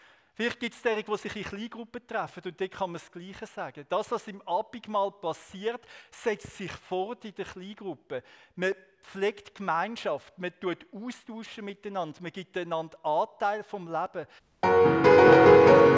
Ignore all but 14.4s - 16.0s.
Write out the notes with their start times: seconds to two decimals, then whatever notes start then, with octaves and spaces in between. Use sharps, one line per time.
14.63 F#2 F#4 A#4
14.84 C#3 E3
15.04 F#2 G#4 B4
15.18 F#4 A#4
15.26 C#3 E3
15.32 F#4 A#4
15.46 F#2 G#4 B4
15.66 C#3 E3 A#4 C#5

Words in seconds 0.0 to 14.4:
Vielleicht gibt es derige, die sich in Kleingruppen treffen und dort kann man das Gleiche sagen. Das, was im Abendmahl passiert, setzt sich fort in der Kleingruppe. Man pflegt Gemeinschaft, man tut austauschen miteinander, man gibt einander Anteil vom Leben.